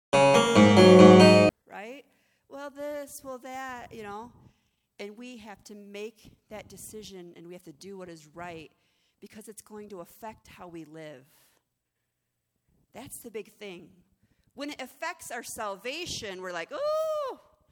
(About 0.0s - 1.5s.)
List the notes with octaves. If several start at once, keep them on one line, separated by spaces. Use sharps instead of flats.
C#3
A#3
G#2
F#3
G#2
D#4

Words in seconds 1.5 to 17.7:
right? Well, this, well, that, you know. And we have to make that decision and we have to do what is right because it's going to affect how we live. That's the big thing. When it affects our salvation, we're like, oh,